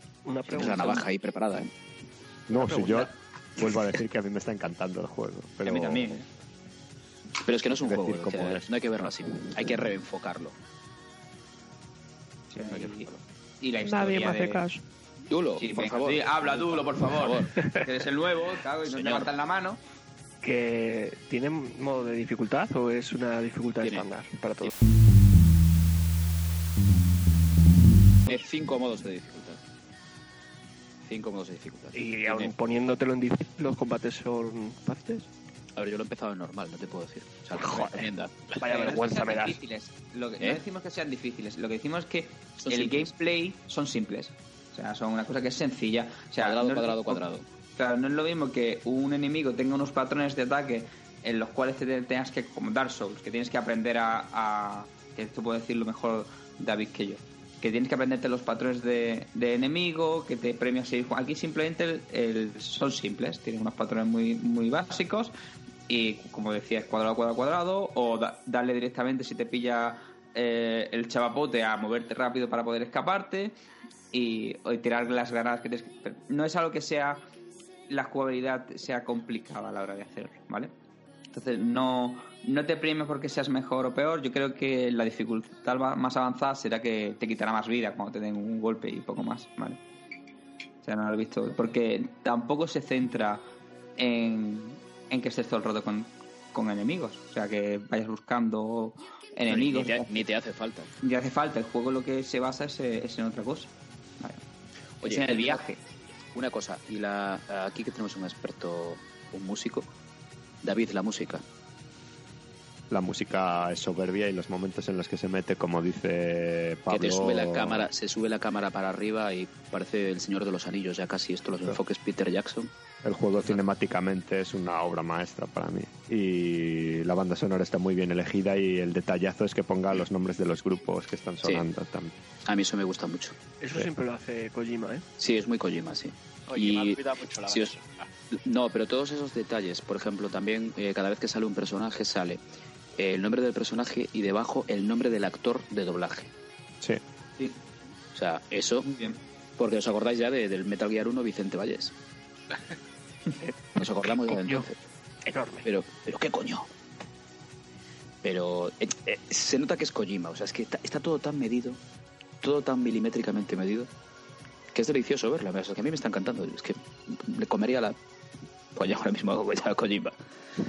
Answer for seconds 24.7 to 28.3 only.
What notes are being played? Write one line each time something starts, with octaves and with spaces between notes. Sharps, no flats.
A1 A2
G1 G2
E2
G2
F2
E2
E2
F2
A#2
A2
G1 G2